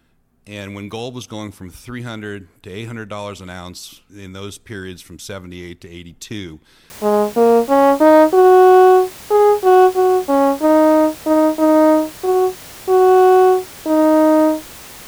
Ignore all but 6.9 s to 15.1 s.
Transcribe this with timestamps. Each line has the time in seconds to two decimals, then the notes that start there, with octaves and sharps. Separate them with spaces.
7.02 G#3
7.36 A#3
7.69 C#4
8.00 D#4
8.33 F#4
9.30 G#4
9.63 F#4
9.95 F#4
10.29 C#4
10.62 D#4
11.26 D#4
11.59 D#4
12.24 F#4
12.88 F#4
13.86 D#4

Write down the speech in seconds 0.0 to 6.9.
and when gold was going from 300 to $800 an ounce in those periods from 78 to 82,